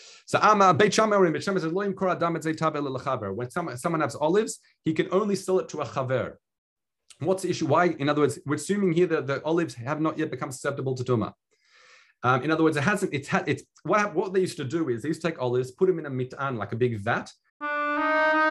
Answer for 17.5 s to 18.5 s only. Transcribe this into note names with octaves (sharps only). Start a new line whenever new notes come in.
D4
D#4
D#4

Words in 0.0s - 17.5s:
So Ama Beit Shammai Beit says Loim Kor Adam When someone, someone has olives, he can only sell it to a chaver. What's the issue? Why? In other words, we're assuming here that the olives have not yet become susceptible to tuma. Um, in other words, it hasn't. It's had. It's what what they used to do is they used to take olives, put them in a mitan like a big vat